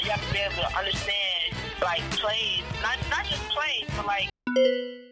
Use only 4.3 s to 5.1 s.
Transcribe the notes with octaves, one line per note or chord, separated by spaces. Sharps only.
B3
C5
B4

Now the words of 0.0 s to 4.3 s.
You have to be able to understand like plays, not not just plays, but like